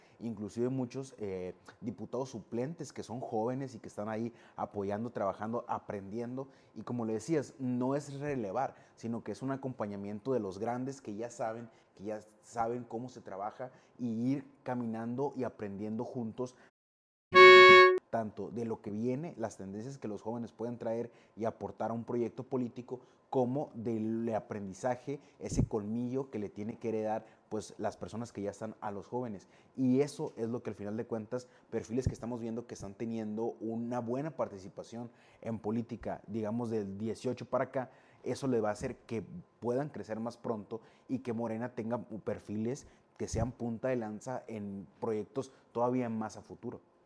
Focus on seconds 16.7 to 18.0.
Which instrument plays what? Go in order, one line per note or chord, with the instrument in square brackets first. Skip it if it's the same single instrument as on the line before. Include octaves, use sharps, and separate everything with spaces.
[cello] F#4 [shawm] C#5